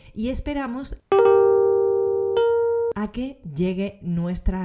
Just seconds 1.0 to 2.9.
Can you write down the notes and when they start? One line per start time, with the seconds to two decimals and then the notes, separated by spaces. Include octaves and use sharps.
1.12 G4
1.19 A#4
1.25 G4
2.37 A#4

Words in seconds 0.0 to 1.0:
y esperamos